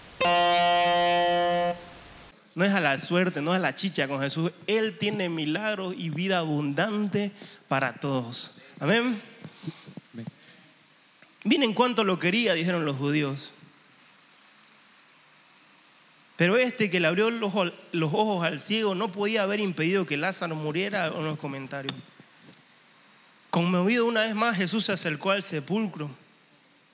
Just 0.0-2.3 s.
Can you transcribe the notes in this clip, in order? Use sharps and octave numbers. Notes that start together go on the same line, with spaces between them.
C5 F5